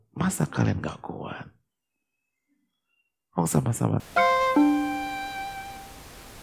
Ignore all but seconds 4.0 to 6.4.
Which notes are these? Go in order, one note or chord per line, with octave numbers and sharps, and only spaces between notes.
C5 F5 F6 C#7
D4 G5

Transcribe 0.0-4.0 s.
masa kalian gak kuat? Oh sama-sama